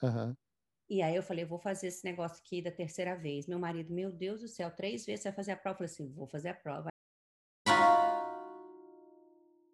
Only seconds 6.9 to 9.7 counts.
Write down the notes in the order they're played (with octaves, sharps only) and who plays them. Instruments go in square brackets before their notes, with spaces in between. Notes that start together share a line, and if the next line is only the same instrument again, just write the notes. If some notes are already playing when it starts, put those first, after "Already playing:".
[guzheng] D#4 F4 F#4 B5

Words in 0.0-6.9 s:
Uhum. E aí eu falei, eu vou fazer esse negócio aqui da terceira vez. Meu marido, meu Deus do céu, três vezes você vai fazer a prova. Eu falei assim, vou fazer a prova.